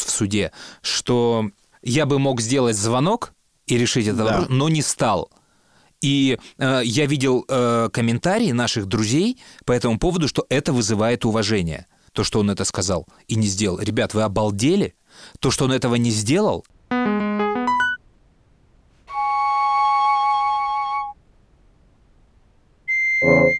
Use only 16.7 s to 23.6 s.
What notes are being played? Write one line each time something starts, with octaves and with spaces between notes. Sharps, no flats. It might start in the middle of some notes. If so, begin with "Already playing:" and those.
B3
G#3
G#3
G#4
B3
B5
F#6
G#5 C#6
C7
E2 C#3 C5